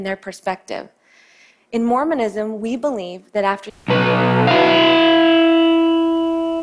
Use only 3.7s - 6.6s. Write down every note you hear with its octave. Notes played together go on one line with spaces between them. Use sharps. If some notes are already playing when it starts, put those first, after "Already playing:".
B1 B4
E4 F5